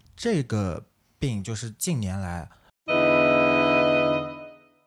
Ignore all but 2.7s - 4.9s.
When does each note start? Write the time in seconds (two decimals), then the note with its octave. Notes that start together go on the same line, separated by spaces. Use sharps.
2.88 E2 D3 D#4 E4 B4 D#5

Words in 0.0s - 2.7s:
这个病就是近年来